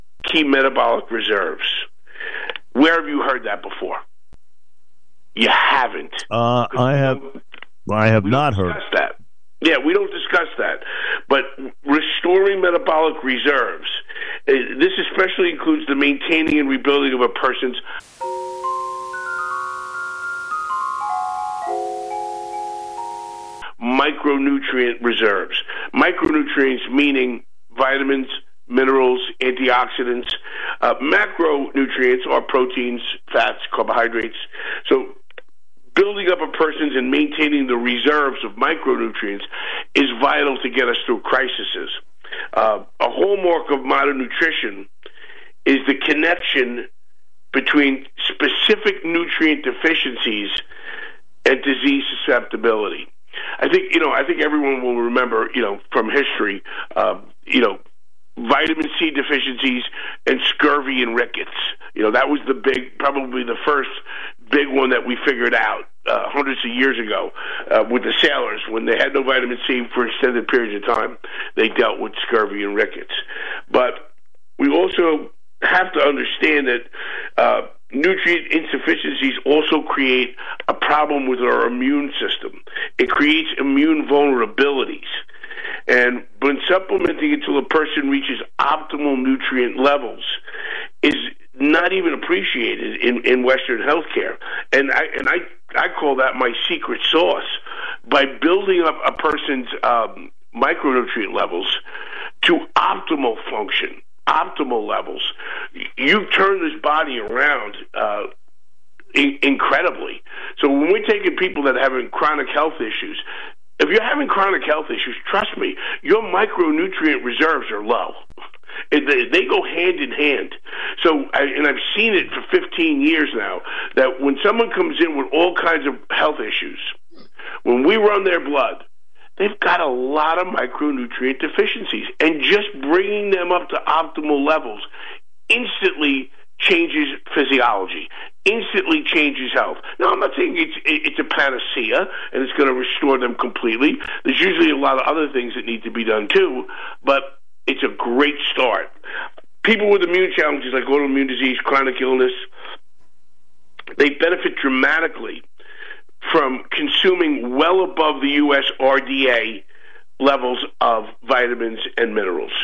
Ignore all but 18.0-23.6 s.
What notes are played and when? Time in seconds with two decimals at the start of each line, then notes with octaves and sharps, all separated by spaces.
18.21 F#4 C5 A#5
18.64 C6
19.13 F#6
19.26 F6
19.38 D#6
19.51 C#6
19.94 F6
20.22 F6
20.51 D#6
20.70 C6
20.81 C#6
21.01 G#5
21.09 F#5
21.38 G#5
21.62 F5
21.67 F4 G#4 C5 F#5
22.11 G#5
22.53 G#5
22.98 A#5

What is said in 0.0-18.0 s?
key metabolic reserves. Where have you heard that before? You haven't. Uh, I have. I have not heard that. Yeah, we don't discuss that. But restoring metabolic reserves, uh, this especially includes the maintaining and rebuilding of a person's